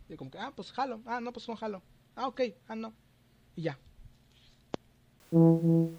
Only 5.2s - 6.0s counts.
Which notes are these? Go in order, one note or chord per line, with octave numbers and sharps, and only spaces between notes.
E3
E3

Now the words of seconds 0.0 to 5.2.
Y como que, ah, pues jalo, ah, no, pues no jalo. Ah, ok, ah, no. Y ya.